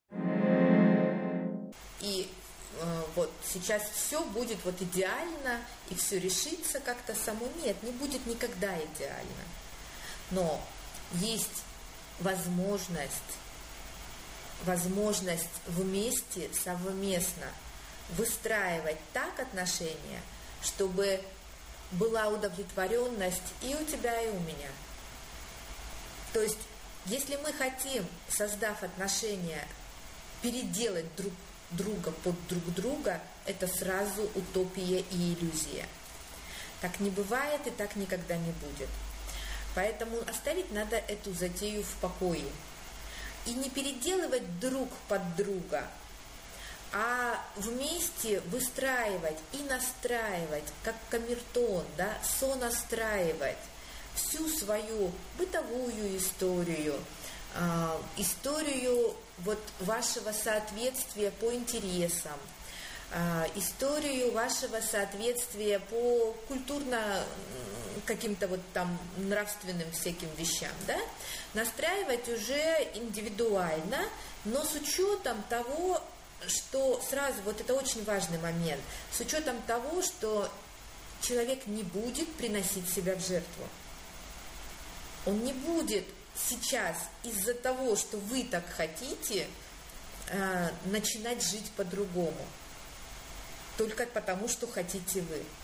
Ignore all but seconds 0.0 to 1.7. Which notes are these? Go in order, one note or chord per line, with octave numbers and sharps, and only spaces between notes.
D#3 F3 F#3 G#3 A3 C4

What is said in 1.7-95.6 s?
и Э, вот сейчас все будет вот идеально и все решится как-то само. Нет, не будет никогда идеально. Но есть возможность, возможность вместе, совместно выстраивать так отношения, чтобы была удовлетворенность и у тебя, и у меня. То есть, если мы хотим, создав отношения, переделать друг друга под друг друга, это сразу утопия и иллюзия. Так не бывает и так никогда не будет. Поэтому оставить надо эту затею в покое. И не переделывать друг под друга, а вместе выстраивать и настраивать, как камертон, да, сонастраивать всю свою бытовую историю, а, историю вот вашего соответствия по интересам, историю вашего соответствия по культурно каким-то вот там нравственным всяким вещам, да, настраивать уже индивидуально, но с учетом того, что сразу, вот это очень важный момент, с учетом того, что человек не будет приносить себя в жертву. Он не будет сейчас из-за того, что вы так хотите, э, начинать жить по-другому. Только потому, что хотите вы.